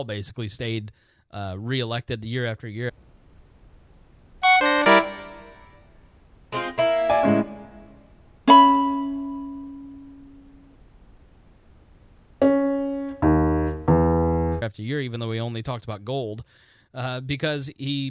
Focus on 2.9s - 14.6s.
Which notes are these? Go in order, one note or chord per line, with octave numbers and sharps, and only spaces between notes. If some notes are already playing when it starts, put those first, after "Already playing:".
F#5 C#6
D4 C5 A#6
G3 E4 A#4 D5
G#3 C4 F4
A#3 E4
D5 G#5
A2 G#3 C#4
C#4 E5 B5
C#4
D#2
E2